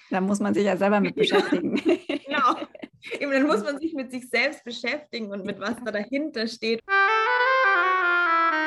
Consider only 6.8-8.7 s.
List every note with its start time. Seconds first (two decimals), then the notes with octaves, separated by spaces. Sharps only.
6.90 G4
7.08 A4
7.27 B4
7.39 B4
7.46 C5
7.64 G4
7.75 F4
7.83 F#4
8.02 F4
8.27 E4
8.51 D#4